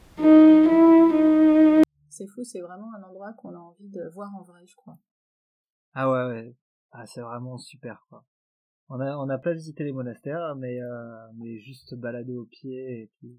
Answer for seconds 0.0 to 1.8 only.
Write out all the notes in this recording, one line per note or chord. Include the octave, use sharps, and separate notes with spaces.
D#4
E4
D#4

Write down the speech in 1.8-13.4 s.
c'est fou, c'est vraiment un endroit qu'on a envie de voir en vrai, je crois. Ah ouais, ouais. Ah, c'est vraiment super, quoi. On a, on n'a pas visité les monastères, mais, euh, mais juste balader au pied et puis.